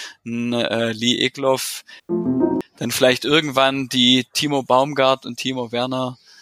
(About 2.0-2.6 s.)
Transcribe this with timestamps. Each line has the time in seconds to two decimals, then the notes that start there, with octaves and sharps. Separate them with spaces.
2.09 F3 A3
2.25 C3
2.40 F#3 C4 D#4